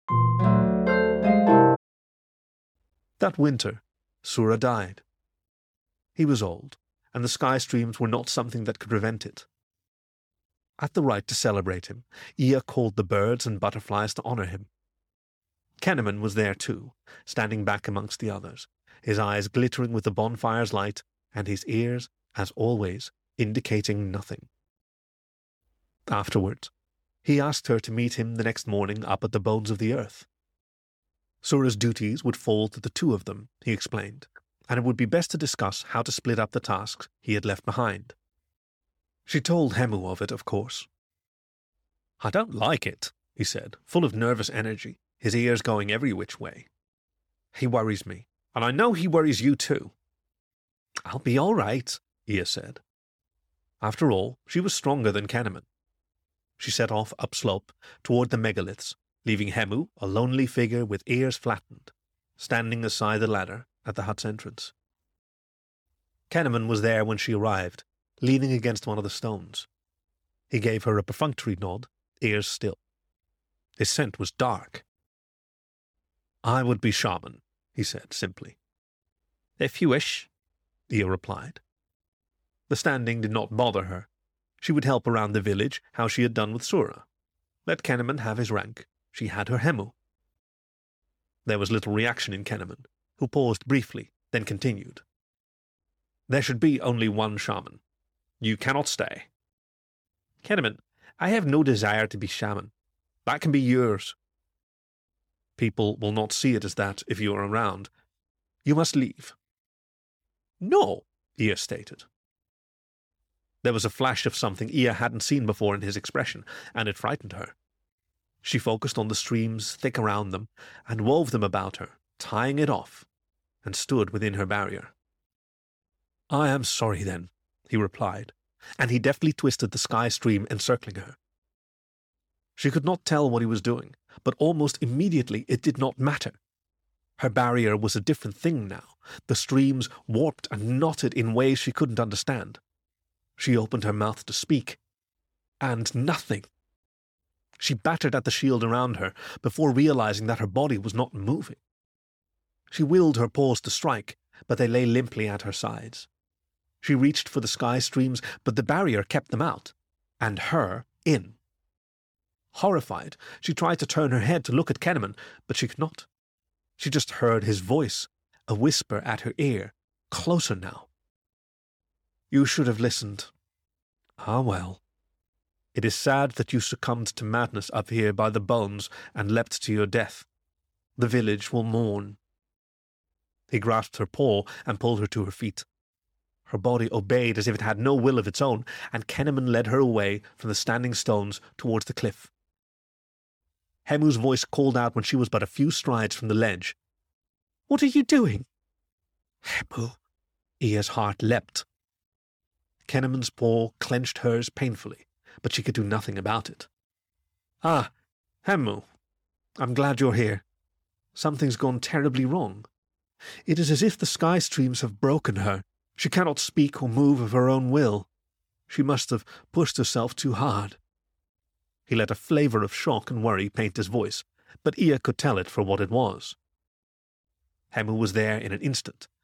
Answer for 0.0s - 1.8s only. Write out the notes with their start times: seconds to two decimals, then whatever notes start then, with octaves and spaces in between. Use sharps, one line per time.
0.09 A#2 E3 C6
0.39 D2 F#3
0.87 A4 C5 F6
1.22 G3 G#3 D#5 F5
1.47 G2 C3 E4 A#4 A5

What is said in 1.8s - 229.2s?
That winter, Sura died. He was old, and the sky streams were not something that could prevent it. At the rite to celebrate him, Ea called the birds and butterflies to honor him. Kenneman was there too, standing back amongst the others, his eyes glittering with the bonfire's light, and his ears, as always, indicating nothing. Afterwards, he asked her to meet him the next morning up at the bones of the earth. Sura's duties would fall to the two of them, he explained, and it would be best to discuss how to split up the tasks he had left behind. She told Hemu of it, of course. I don't like it, he said, full of nervous energy, his ears going every which way. He worries me, and I know he worries you too. I'll be all right, Ea said. After all, she was stronger than Kenneman. She set off upslope toward the megaliths, leaving Hemu a lonely figure with ears flattened, standing aside the ladder at the hut's entrance. Kenneman was there when she arrived, leaning against one of the stones. He gave her a perfunctory nod, ears still. His scent was dark. I would be shaman, he said simply. If you wish, Ea replied. The standing did not bother her. She would help around the village how she had done with Sura. Let Kenneman have his rank. She had her Hemu. There was little reaction in Kenneman, who paused briefly, then continued. There should be only one shaman. You cannot stay. Kenneman, I have no desire to be shaman. That can be yours. People will not see it as that if you are around. You must leave. No, Ea stated. There was a flash of something Ea hadn't seen before in his expression, and it frightened her. She focused on the streams thick around them, and wove them about her, tying it off, and stood within her barrier. I am sorry then, he replied, and he deftly twisted the sky stream encircling her. She could not tell what he was doing, but almost immediately it did not matter. Her barrier was a different thing now. The streams warped and knotted in ways she couldn't understand. She opened her mouth to speak, and nothing. She battered at the shield around her before realizing that her body was not moving. She willed her paws to strike, but they lay limply at her sides. She reached for the sky streams, but the barrier kept them out, and her in. Horrified, she tried to turn her head to look at Kenneman, but she could not. She just heard his voice, a whisper at her ear, closer now. You should have listened. Ah, well. It is sad that you succumbed to madness up here by the bones and leapt to your death. The village will mourn. He grasped her paw and pulled her to her feet. Her body obeyed as if it had no will of its own, and Kenneman led her away from the standing stones towards the cliff. Hemu's voice called out when she was but a few strides from the ledge. What are you doing? Hemu. Ea's heart leapt. Kenneman's paw clenched hers painfully, but she could do nothing about it. Ah, Hemu. I'm glad you're here. Something's gone terribly wrong. It is as if the sky streams have broken her. She cannot speak or move of her own will. She must have pushed herself too hard. He let a flavour of shock and worry paint his voice, but Ia could tell it for what it was. Hemu was there in an instant,